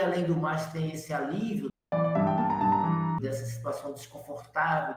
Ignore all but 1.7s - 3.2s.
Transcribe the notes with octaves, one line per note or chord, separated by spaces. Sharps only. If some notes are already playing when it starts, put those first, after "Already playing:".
E3 D5
D5
G2 E5
G5
A#3 A5
A#5
G2 A5
A#5
E3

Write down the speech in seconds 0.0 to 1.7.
além do mais, tem esse alívio